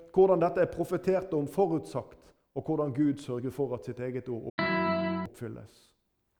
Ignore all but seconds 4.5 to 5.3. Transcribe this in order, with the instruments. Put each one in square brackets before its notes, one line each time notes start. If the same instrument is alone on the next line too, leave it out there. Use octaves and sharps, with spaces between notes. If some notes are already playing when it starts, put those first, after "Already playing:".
[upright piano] F#2 [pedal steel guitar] E4
[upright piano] F#2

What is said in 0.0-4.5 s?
hvordan dette er profetert om, forutsagt, og hvordan Gud sørger for at sitt eget ord